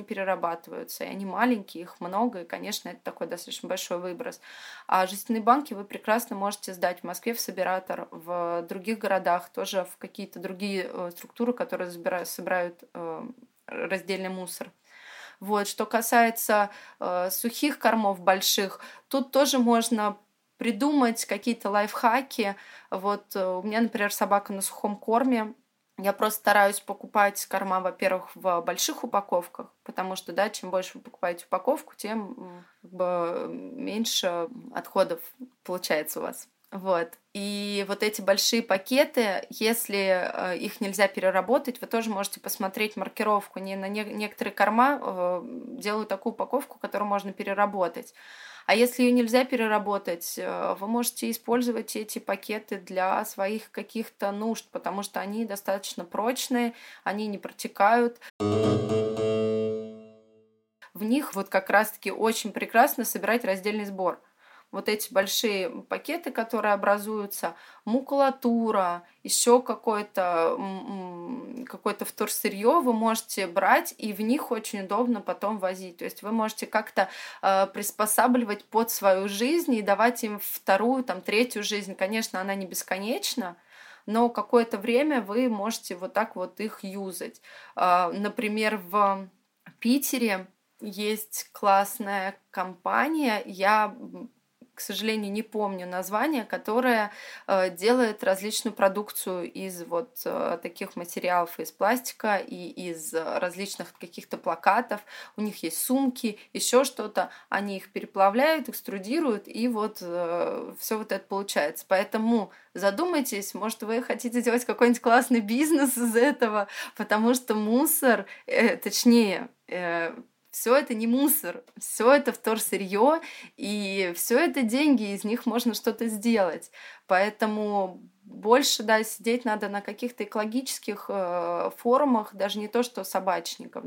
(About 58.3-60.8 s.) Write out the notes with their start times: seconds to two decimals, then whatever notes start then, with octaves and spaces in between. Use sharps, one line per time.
58.40 G#2
58.52 A2
58.63 G#2 B2
58.89 A2
59.17 A2